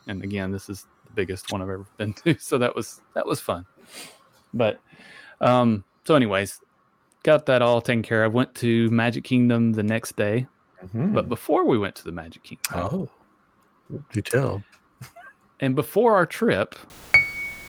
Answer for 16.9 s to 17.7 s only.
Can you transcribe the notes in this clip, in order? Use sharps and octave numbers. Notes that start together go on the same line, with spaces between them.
C#7